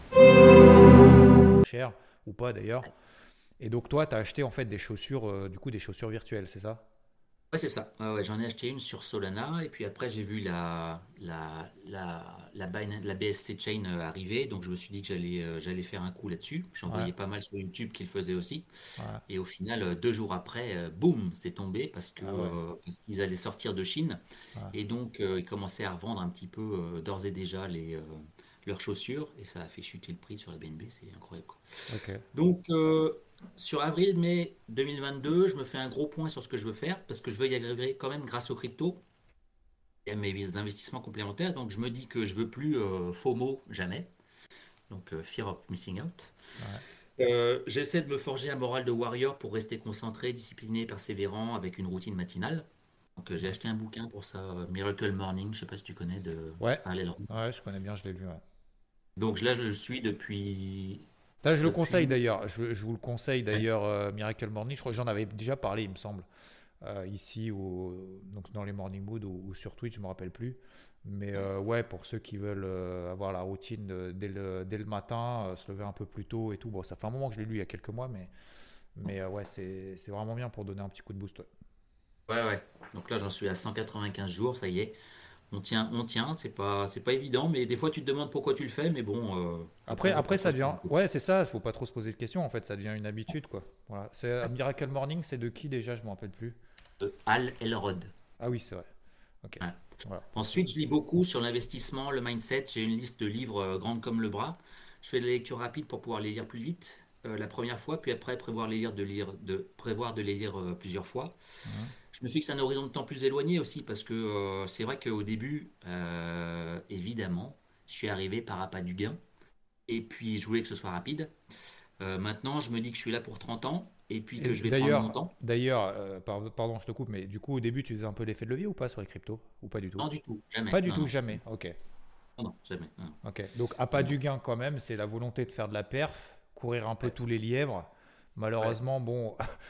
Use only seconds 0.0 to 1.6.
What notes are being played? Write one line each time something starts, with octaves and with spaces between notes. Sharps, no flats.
E2 C3 G3 B3 C5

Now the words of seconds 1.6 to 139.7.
chères ou pas d'ailleurs. Et donc toi, tu as acheté en fait des chaussures, du coup des chaussures virtuelles, c'est ça? Ouais, c'est ça. Ouais, J'en ai acheté une sur Solana et puis après j'ai vu la, la, la, la, la BSC Chain euh, arriver. Donc je me suis dit que j'allais euh, j'allais faire un coup là-dessus. J'en voyais pas mal sur YouTube qu'ils faisaient aussi. Et au final, euh, deux jours après, boum, c'est tombé parce que ah parce qu'ils allaient sortir de Chine. Et donc ils commençaient à revendre un petit peu d'ores et déjà les, leurs chaussures et ça a fait chuter le prix sur la BNB. C'est incroyable. Quoi. Donc sur avril-mai 2022, je me fais un gros point sur ce que je veux faire parce que je veux y arriver quand même grâce aux crypto et à mes investissements complémentaires. Donc je me dis que je veux plus euh, FOMO jamais. Donc euh, Fear of Missing Out. Euh, j'essaie de me forger un moral de warrior pour rester concentré, discipliné, persévérant avec une routine matinale. Donc j'ai acheté un bouquin pour ça, Miracle Morning, je sais pas si tu connais de ouais. Ouais, je connais bien, je l'ai lu. Donc là, je suis depuis je le conseille d'ailleurs. Je, vous le conseille d'ailleurs, euh, Miracle Morning. Je crois que j'en avais déjà parlé, il me semble, euh, ici ou donc dans les Morning Mood ou, sur Twitch, je me rappelle plus. Mais euh, ouais, pour ceux qui veulent avoir la routine dès, le, dès le matin, se lever un peu plus tôt et tout. Bon, ça fait un moment que je l'ai lu il y a quelques mois, mais mais ouais, c'est vraiment bien pour donner un petit coup de boost. Ouais, ouais. Donc là, j'en suis à 195 jours, ça y est. on tient, on tient. C'est pas, c'est pas évident, mais des fois tu te demandes pourquoi tu le fais, mais bon. euh, après, après, ça devient. Ouais, c'est ça. Faut pas trop se poser de questions. En fait, ça devient une habitude, quoi. Voilà. C'est euh, Miracle Morning. C'est de qui déjà? Je me rappelle plus. De Al Elrod. Ah oui, c'est vrai. Ok. Ouais. Voilà. Ensuite, je lis beaucoup sur l'investissement, le mindset. J'ai une liste de livres euh, grande comme le bras. Je fais de la lecture rapide pour pouvoir les lire plus vite euh, la première fois, puis après prévoir les lire de lire, de prévoir de les lire plusieurs fois. Mmh. Je me fixe un horizon de temps plus éloigné aussi parce que euh, c'est vrai qu'au début, évidemment, je suis arrivé par appât du gain et puis je voulais que ce soit rapide. maintenant, je me dis que je suis là pour 30 ans et puis que Et je vais prendre mon temps. D'ailleurs, euh, par- pardon, je te coupe, mais du coup, au début, tu faisais un peu l'effet de levier ou pas sur les cryptos Ou pas du tout? Non, du tout, jamais. Pas du Non, tout, non. jamais. Ok. Non, non, jamais. non. Ok. Donc, à pas du gain quand même, c'est la volonté de faire de la perf, courir un peu tous les lièvres. Malheureusement, bon,